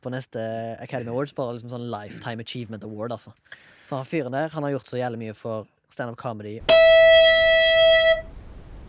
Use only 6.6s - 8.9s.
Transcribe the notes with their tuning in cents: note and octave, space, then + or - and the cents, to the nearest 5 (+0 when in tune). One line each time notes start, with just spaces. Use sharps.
E5 -15